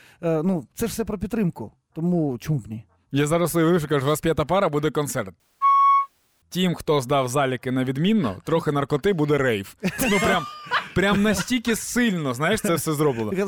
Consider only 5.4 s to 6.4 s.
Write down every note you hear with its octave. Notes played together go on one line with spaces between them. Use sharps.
C#6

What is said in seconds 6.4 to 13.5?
Тим, хто здав заліки на відмінно, трохи наркоти буде рейв. Ну прям, прям настільки сильно, знаєш, це все зроблено.